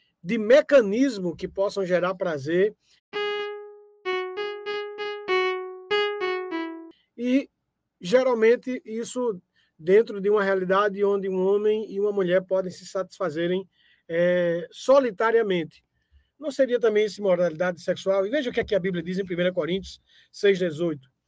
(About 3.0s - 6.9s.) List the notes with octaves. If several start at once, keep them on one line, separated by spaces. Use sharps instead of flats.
G#4
F#4
G#4
G#4
G#4
F#4
G#4
F#4
E4